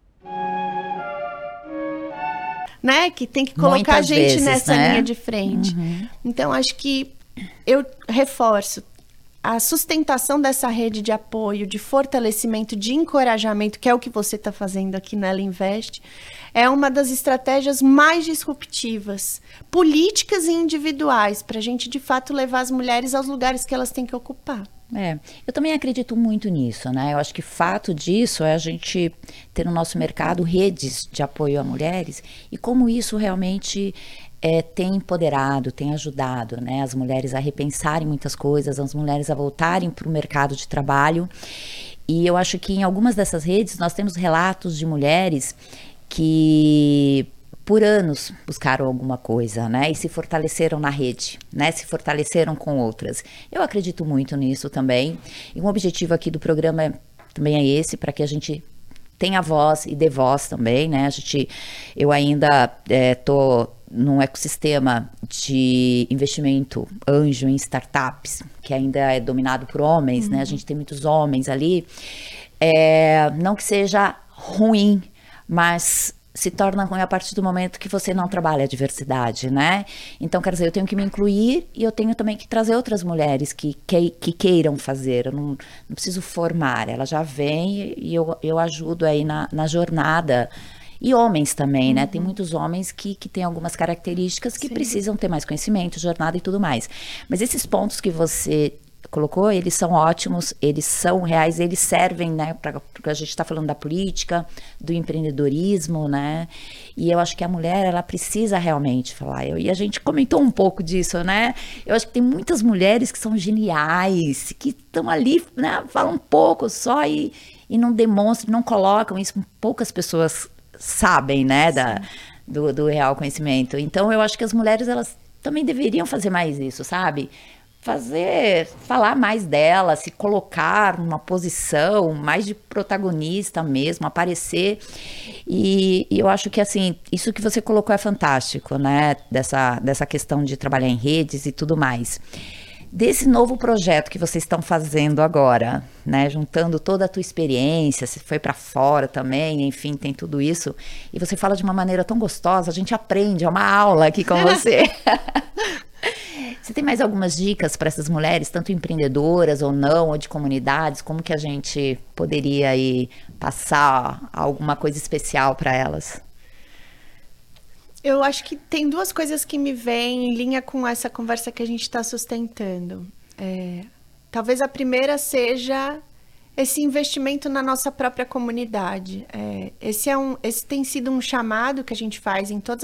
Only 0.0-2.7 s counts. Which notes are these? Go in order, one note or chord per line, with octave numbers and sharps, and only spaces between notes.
F#3 G#5
D5 F5
D#4 C#5
F#5 A5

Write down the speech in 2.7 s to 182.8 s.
né, que tem que colocar Muitas a gente vezes, nessa né? linha de frente. Uhum. Então, acho que eu reforço a sustentação dessa rede de apoio, de fortalecimento, de encorajamento, que é o que você está fazendo aqui na Ela Invest, é uma das estratégias mais disruptivas, políticas e individuais, para a gente de fato levar as mulheres aos lugares que elas têm que ocupar. É, eu também acredito muito nisso, né? Eu acho que fato disso é a gente ter no nosso mercado redes de apoio a mulheres e como isso realmente é, tem empoderado, tem ajudado né, as mulheres a repensarem muitas coisas, as mulheres a voltarem para o mercado de trabalho. E eu acho que em algumas dessas redes nós temos relatos de mulheres que por anos buscaram alguma coisa, né? E se fortaleceram na rede, né? Se fortaleceram com outras. Eu acredito muito nisso também. E um objetivo aqui do programa também é esse, para que a gente tenha voz e dê voz também, né? A gente, eu ainda estou é, num ecossistema de investimento anjo em startups, que ainda é dominado por homens, uhum. né? A gente tem muitos homens ali. É, não que seja ruim, mas se torna ruim a partir do momento que você não trabalha a diversidade, né? Então, quer dizer, eu tenho que me incluir e eu tenho também que trazer outras mulheres que, que, que queiram fazer. Eu não, não preciso formar, ela já vem e eu, eu ajudo aí na, na jornada. E homens também, uhum. né? Tem uhum. muitos homens que, que têm algumas características que Sim. precisam ter mais conhecimento, jornada e tudo mais. Mas esses pontos que você colocou, eles são ótimos, eles são reais, eles servem, né, para porque a gente está falando da política, do empreendedorismo, né? E eu acho que a mulher, ela precisa realmente falar. Eu, e a gente comentou um pouco disso, né? Eu acho que tem muitas mulheres que são geniais, que estão ali, né, falam um pouco só e, e não demonstram, não colocam isso. Poucas pessoas sabem, né, da, do, do real conhecimento. Então, eu acho que as mulheres, elas também deveriam fazer mais isso, sabe? Fazer, falar mais dela, se colocar numa posição mais de protagonista mesmo, aparecer. E, e, eu acho que assim, isso que você colocou é fantástico, né? Dessa, dessa questão de trabalhar em redes e tudo mais. Desse novo projeto que vocês estão fazendo agora, né, juntando toda a tua experiência, se foi para fora também, enfim, tem tudo isso, e você fala de uma maneira tão gostosa, a gente aprende, é uma aula aqui com você. Você tem mais algumas dicas para essas mulheres, tanto empreendedoras ou não, ou de comunidades? Como que a gente poderia aí passar alguma coisa especial para elas? Eu acho que tem duas coisas que me vêm em linha com essa conversa que a gente está sustentando. É, talvez a primeira seja esse investimento na nossa própria comunidade. É, esse, é um, esse tem sido um chamado que a gente faz em todas